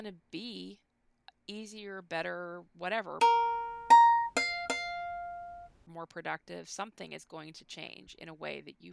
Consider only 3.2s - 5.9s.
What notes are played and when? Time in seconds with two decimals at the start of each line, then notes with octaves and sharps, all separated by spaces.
3.21 A#4
3.90 A#5
4.37 F5
4.70 F5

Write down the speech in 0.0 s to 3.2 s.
to be easier, better, whatever,